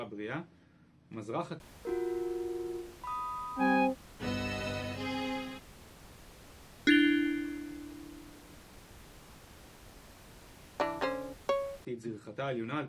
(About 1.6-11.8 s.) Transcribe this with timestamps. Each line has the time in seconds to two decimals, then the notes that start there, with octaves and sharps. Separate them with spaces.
1.85 F4 F#4 A#4
3.04 B5 D#6
3.58 G3 C4 G5 G#5
4.19 G1 C2 B3 D#5 E6
4.97 C4 G#4
6.87 D4 E4 A6 F7 G7
10.80 E3 D4
11.01 D3 C#4 C5
11.49 C#5